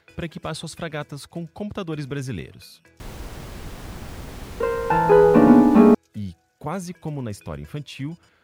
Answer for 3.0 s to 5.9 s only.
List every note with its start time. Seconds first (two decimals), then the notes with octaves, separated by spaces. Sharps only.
4.60 A#4 C5
4.90 E3 A5 A#5 F6 G6
5.09 G#4 B4
5.34 C#3 F3 A3 A#3 D4 D#4
5.47 B3
5.74 G3 A3 A#3 D#4 G#4